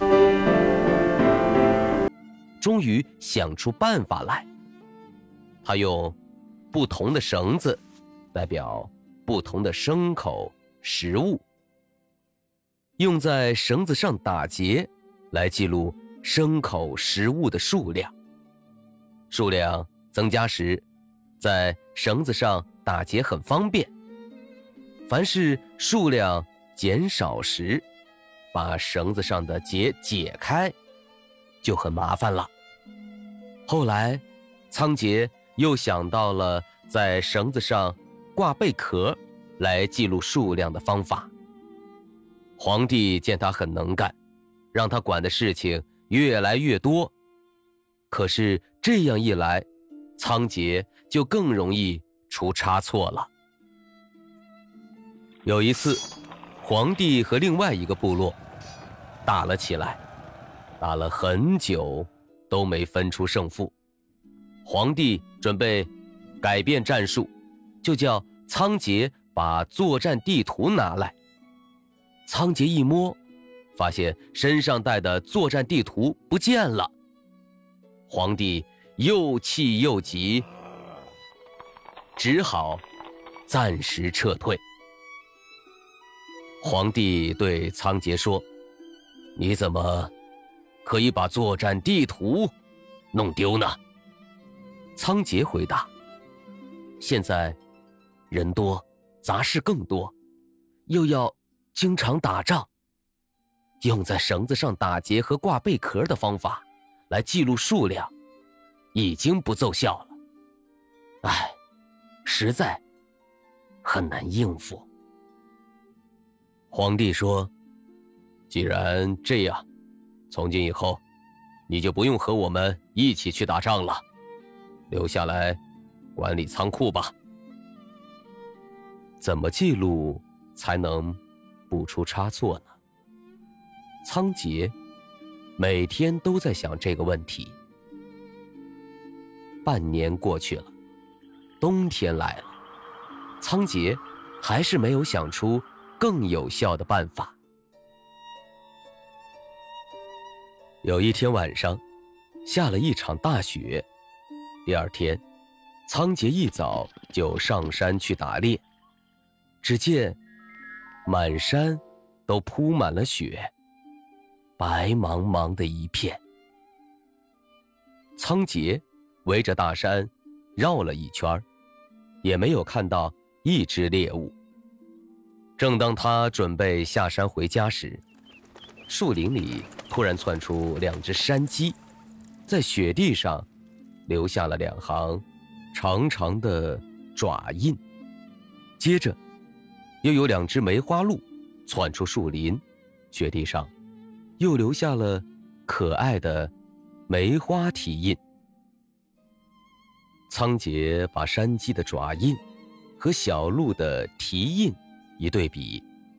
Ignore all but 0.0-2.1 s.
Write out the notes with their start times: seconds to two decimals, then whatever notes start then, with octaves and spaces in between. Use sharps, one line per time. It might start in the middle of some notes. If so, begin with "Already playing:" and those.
Already playing: G3 D4 G4
0.10 G3 D4 G4
0.46 F3 A3 D4
0.82 F3 A3 D4
1.19 A2 A3 C4 G4
1.55 A2 A3 C4 G4
1.91 G3 D4